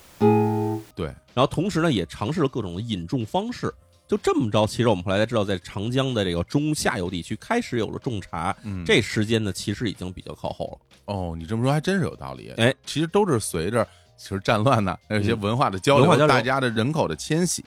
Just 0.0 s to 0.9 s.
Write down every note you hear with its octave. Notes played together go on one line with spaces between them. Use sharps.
A2 G#4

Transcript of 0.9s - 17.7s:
对，然后同时呢，也尝试了各种的引种方式。就这么着，其实我们后来才知道，在长江的这个中下游地区开始有了种茶，嗯这时间呢其实已经比较靠后了。哦，你这么说还真是有道理。哎，其实都是随着其实战乱呢，还有一些文化的交流，大家的人口的迁徙。